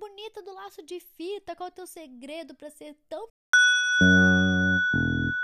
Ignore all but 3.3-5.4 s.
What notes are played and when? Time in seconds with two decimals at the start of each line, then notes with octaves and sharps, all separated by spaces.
3.53 F#6
4.01 F#2
4.93 E1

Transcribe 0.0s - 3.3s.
bonita do laço de fita, qual é o teu segredo para ser tão